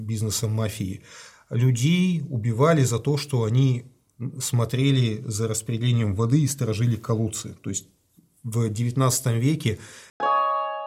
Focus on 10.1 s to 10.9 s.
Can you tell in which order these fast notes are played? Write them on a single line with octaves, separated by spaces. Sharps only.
G#5 C#5 D#5